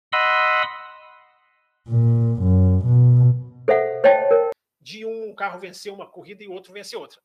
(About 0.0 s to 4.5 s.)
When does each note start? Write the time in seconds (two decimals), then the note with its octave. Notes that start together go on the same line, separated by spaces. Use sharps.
0.13 D#5 F#5 B5 C6 D#6 E6
1.89 A#2
2.42 F#2
2.85 B2
3.68 A4 C5 E5 F#5
4.04 C5 C#5 D#5 G5 A5
4.31 A#4